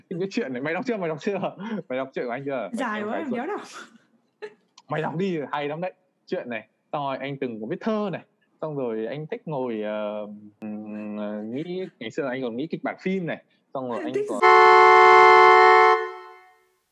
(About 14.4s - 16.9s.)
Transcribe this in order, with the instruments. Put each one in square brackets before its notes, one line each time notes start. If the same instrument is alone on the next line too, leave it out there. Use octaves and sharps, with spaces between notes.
[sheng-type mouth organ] F#4 A4 C6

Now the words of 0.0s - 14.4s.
thích cái chuyện này. Mày đọc chưa? Mày đọc chưa? Mày đọc chuyện của anh chưa? Dài quá em nhớ đọc. Mày đọc đi hay lắm đấy chuyện này xong rồi anh từng có viết thơ này xong rồi anh thích ngồi uh, nghĩ ngày xưa anh còn nghĩ kịch bản phim này xong rồi anh thích còn,